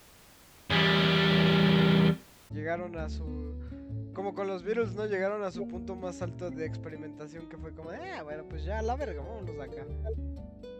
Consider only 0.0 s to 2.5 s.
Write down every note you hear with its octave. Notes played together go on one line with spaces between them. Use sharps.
E2 G3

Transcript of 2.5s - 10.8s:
Llegaron a su. Como con los virus, ¿no? Llegaron a su punto más alto de experimentación que fue como, eh, bueno, pues ya, la verga, vámonos acá.